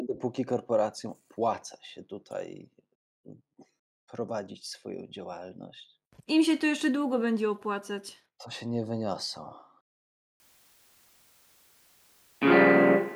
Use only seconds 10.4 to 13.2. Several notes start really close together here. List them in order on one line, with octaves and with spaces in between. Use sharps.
C#3 F3 G3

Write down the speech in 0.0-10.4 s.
dopóki korporacjom opłaca się tutaj prowadzić swoją działalność, Im się to jeszcze długo będzie opłacać. to się nie wyniosą.